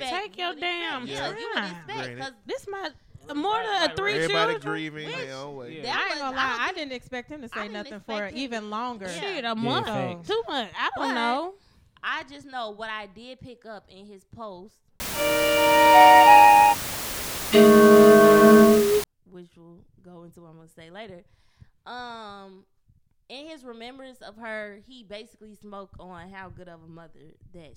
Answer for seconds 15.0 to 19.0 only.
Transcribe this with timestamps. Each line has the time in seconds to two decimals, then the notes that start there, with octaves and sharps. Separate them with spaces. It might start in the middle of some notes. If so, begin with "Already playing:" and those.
15.16 D#4 A#4 D5
15.63 A#5
15.94 F#5
16.26 G#5
17.53 D#3 G#3 A3 G#4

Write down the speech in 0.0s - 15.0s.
expect, Take you your would damn expect, yeah, you would expect because This my more than a three Everybody children. grieving their own way. Yeah. that I ain't gonna lie. don't I, didn't expect him to say nothing for him- even longer. Yeah. Shit, a month, facts. two months. I don't know. I just know what I did pick up in his post,